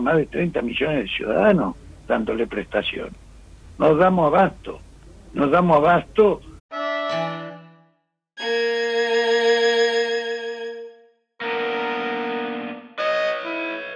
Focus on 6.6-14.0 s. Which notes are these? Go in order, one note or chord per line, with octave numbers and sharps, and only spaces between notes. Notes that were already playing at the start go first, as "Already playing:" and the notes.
D4 E5
E3 D5 B5
A#3 G#6
A#3 B3 D4 A#4
B4 C#5 D#5
E4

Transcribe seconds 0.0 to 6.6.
más de 30 millones de ciudadanos dándole prestación. Nos damos abasto, nos damos abasto